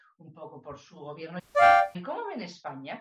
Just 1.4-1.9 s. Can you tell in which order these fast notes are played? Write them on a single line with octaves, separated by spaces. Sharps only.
D5 F5 G5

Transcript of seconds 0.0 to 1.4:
Un poco por su gobierno.